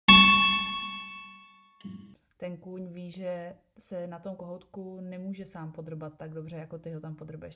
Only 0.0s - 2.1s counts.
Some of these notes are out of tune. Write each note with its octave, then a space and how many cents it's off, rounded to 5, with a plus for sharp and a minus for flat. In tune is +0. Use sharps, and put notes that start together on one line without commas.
A5 +0 C#6 +0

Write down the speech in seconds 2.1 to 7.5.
ten kůň ví, že se na tom kohoutku nemůže sám podrbat tak dobře, jako ty ho tam podrbeš.